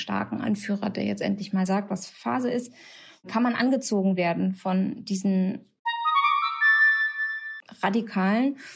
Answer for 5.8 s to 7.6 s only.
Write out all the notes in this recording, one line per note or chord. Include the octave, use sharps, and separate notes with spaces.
A#5
D#6
C#6
D6
E6
A6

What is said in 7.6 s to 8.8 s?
Radikalen,